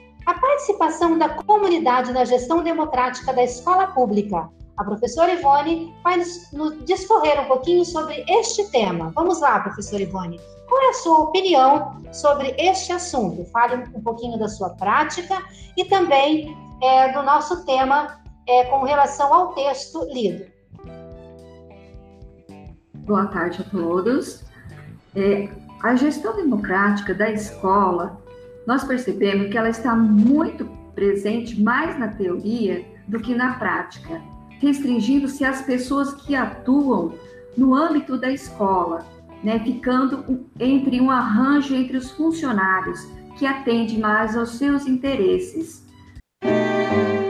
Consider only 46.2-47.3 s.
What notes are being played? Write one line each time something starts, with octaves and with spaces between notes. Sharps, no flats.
B2 A3 D#4 G4
G#2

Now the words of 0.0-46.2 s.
A participação da comunidade na gestão democrática da escola pública. A professora Ivone vai nos, nos discorrer um pouquinho sobre este tema. Vamos lá, professora Ivone. Qual é a sua opinião sobre este assunto? Fale um pouquinho da sua prática e também é, do nosso tema é, com relação ao texto lido. Boa tarde a todos. É, a gestão democrática da escola, nós percebemos que ela está muito presente mais na teoria do que na prática, restringindo-se às pessoas que atuam no âmbito da escola, né, ficando entre um arranjo entre os funcionários que atende mais aos seus interesses.